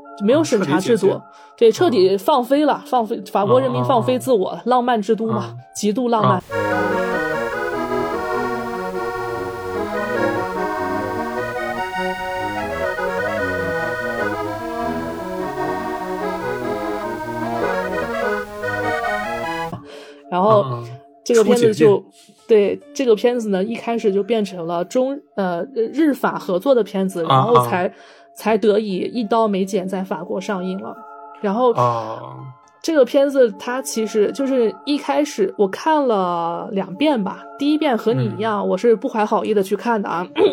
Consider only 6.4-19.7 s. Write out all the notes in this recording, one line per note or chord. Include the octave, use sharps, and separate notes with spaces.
G#2 A#4 C#5
F#3 G#4 B4
A#3 A#4 C#5
D#3 B4 D#5
A#2 A#4 C#5
A#2 G#4 B4
B2 E4 G#4
E2
G#3 F#4 A#4
B2
A#3
F#3
A#2 F#4 A#4
A#2
F#2
F#2
G#3 E4 G#4
A#2 B4 D#5
G#2 A#4 C#5
F#3 F#4 A#4
G#3 D#4 F#4
F#2
G#2
A#3
A#2 B4 D#5
A#2 D#5 F#5
F#3 F#5 A#5
F#3
F#3
G#2
E2 E5 G#5
C#5 E5
F#3
B4 D#5
F#3 G#4 B4
A#4 C#5
G#2 B4 D#5
C#5 E5
F#2 B4 D#5
E3
A#2
A#2
G#2 G#4 B4
E4 G#4
G#2
E4
A#3
E2
A#2
F#3
C#3 D#4 F#4
F#2
A#3
F#3
F#3 E4 G#4
B2 G#4 B4
G#2 E4 G#4
G#3
A#2 D#4
A#2
A#3 E4
E4
F#3 G#4 B4
A#4 C#5
E2 B4 D#5
B4 D#5
A#3 A#4 C#5
C#5 E5
G#3 G#4 B4
G#3
G#2 B4 D#5
A#3 D#5 F#5
G#3 D#5 F#5
A#2 E5 G#5
E3 G#5 B5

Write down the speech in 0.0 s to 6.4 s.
就没有审查制度对，彻底放飞了，放飞法国人民放飞自我，浪漫之都嘛，嗯极度浪漫。